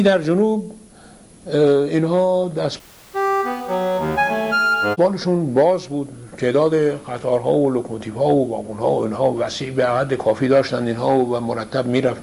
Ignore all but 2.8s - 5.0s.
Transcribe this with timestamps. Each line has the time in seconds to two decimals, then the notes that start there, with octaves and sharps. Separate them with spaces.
3.15 G4
3.45 B3
3.68 F#3
3.97 D#2
4.17 G#5
4.28 A3
4.52 F6
4.82 G#2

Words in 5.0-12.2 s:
و بالشون باز بود. تعداد قطارها و لوکوموتیو ها و واگن ها و اینها وسیع به عدد کافی داشتن اینها و مرتب می‌رفت